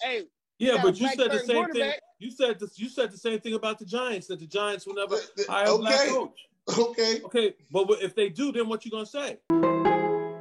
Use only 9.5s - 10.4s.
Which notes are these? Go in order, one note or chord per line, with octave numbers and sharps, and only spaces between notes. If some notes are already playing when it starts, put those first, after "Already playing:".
Already playing: E3 E4
C5
G#4